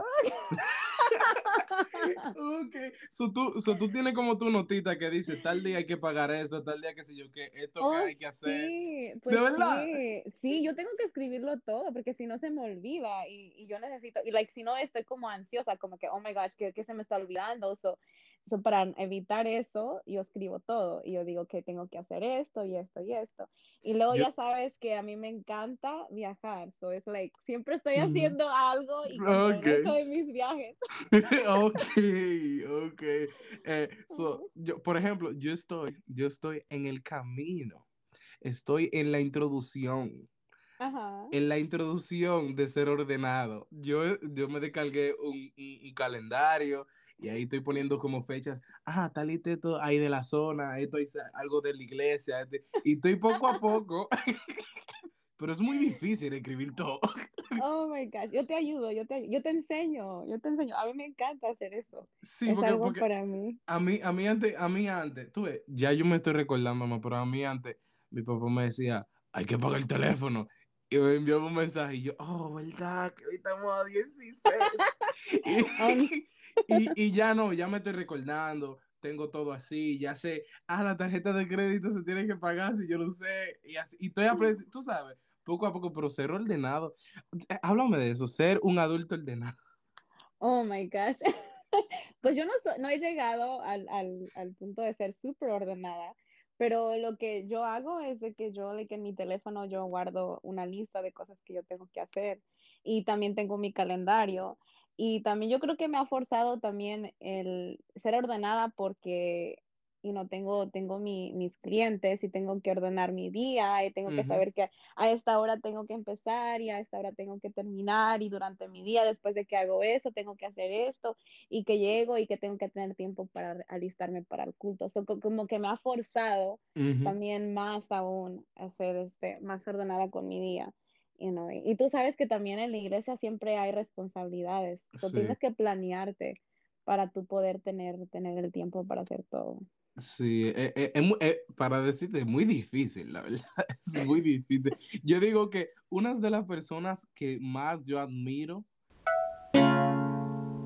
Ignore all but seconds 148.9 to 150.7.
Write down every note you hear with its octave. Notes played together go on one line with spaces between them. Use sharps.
E5 F#5
C#3 A3 C#4 F4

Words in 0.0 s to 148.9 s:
ejemplo. Ok, so tú, so tú tienes como tu notita que dice, tal día hay que pagar esto, tal día qué sé yo, que esto que Oh, hay que hacer. sí, ¿De pues verdad? sí, sí, yo tengo que escribirlo todo porque si no se me olvida y, y yo necesito, y like si no estoy como ansiosa, como que, oh my gosh, que, que se me está olvidando, so, so para evitar eso, yo escribo todo y yo digo que tengo que hacer esto y esto y esto. Y luego Yo, ya sabes que a mí me encanta viajar, so es like, siempre estoy haciendo algo y regreso de mis viajes. ok, ok. Eh, so, yo, por ejemplo, yo estoy, yo estoy en el camino, estoy en la introducción. Ajá. En la introducción de ser ordenado, yo, yo me descargué un, un- un calendario y ahí estoy poniendo como fechas, ah, tal y esto ahí de la zona, esto es algo de la iglesia, este- y estoy poco a poco, pero es muy difícil escribir todo. Oh my gosh, yo te ayudo, yo te, yo te enseño, yo te enseño. A mí me encanta hacer eso. Sí, Es porque, algo porque para mí. a mí, a mí antes, a mí antes, tú ves, ya yo me estoy recordando, mamá, pero a mí antes, mi papá me decía, hay que pagar el teléfono. Y me enviaba un mensaje y yo, oh, ¿verdad? Que hoy estamos a 16. Um, Y, y, y ya no, ya me estoy recordando, tengo todo así, ya sé, ah, la tarjeta de crédito se tiene que pagar si yo lo sé, y así, y estoy aprendiendo, tú sabes, poco a poco, pero ser ordenado, Eh, háblame de eso, ser un adulto ordenado. oh my gosh. Pues yo no, so- no he llegado al, al, al punto de ser súper ordenada, pero lo que yo hago es de que yo, like, en mi teléfono, yo guardo una lista de cosas que yo tengo que hacer y también tengo mi calendario. Y también yo creo que me ha forzado también el ser ordenada porque y no tengo, tengo mi, mis clientes y tengo que ordenar mi día y tengo que Ujú, saber que a esta hora tengo que empezar y a esta hora tengo que terminar y durante mi día, después de que hago eso, tengo que hacer esto y que llego y que tengo que tener tiempo para alistarme para el culto. So, como que me ha forzado ujú. también más aún a ser este, más ordenada con mi día. You know? y, y tú sabes que también en la iglesia siempre hay responsabilidades, so, Sí, tienes que planearte para tú poder tener, tener el tiempo para hacer todo. Sí, eh, eh, eh, para decirte, es muy difícil, la verdad, es muy difícil. Yo digo que una de las personas que más yo admiro